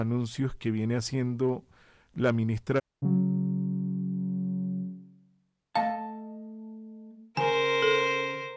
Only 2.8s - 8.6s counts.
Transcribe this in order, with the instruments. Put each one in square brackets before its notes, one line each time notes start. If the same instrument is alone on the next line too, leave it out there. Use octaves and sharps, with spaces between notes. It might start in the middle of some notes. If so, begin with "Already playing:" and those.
[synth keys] C#3 F#3
[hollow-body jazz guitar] A3 D#5 A5 [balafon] F5
[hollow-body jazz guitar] C#3 C6 [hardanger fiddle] A#4 C5 [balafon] G#5
[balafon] A4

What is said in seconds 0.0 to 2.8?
anuncios que viene haciendo la ministra